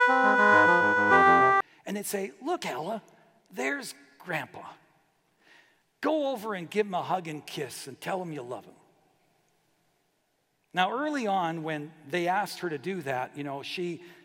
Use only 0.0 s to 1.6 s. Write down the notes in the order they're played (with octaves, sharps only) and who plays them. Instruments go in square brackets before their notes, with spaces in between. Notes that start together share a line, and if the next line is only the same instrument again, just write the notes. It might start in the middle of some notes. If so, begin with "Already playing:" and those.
Already playing: [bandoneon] B4
C4
G#3
G#3
G#2
F3
G#2
G#2
F2 G4
F2
C3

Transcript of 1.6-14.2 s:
and they'd say, Look, Ella, there's Grandpa. Go over and give him a hug and kiss and tell him you love him. Now, early on, when they asked her to do that, you know, she